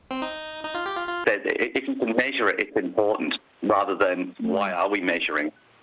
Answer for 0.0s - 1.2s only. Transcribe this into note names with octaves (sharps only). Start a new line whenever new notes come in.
C4
D#4
D#4
F4
G4
F4
F4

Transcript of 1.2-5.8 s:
that if you can measure it, it's important rather than why are we measuring.